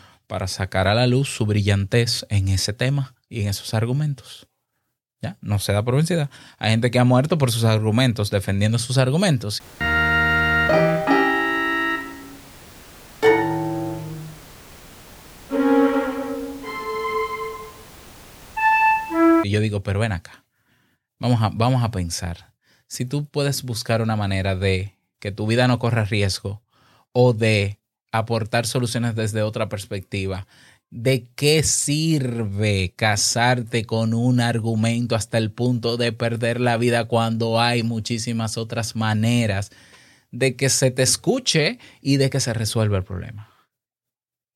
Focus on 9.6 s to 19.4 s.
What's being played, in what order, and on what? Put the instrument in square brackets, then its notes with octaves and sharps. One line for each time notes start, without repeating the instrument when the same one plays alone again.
[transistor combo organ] D#2 F5 A#5
[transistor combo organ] E3 [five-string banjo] G4 D#5
[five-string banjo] C#4 G4 [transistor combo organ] E4 A#5
[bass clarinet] A2 [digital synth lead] D#3 [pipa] A4 F#5 A#5
[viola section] C4 C#4 A#4
A4 C6
[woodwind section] A5
E4